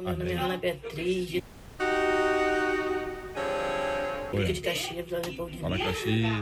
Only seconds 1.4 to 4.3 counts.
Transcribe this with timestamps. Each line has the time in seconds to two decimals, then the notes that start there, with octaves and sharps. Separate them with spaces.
1.80 D#4 F#4 G4
3.36 D3 F3 G3 C4 G#4 C#5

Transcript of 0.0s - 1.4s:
Meu Amém. nome é Ana Beatriz, de.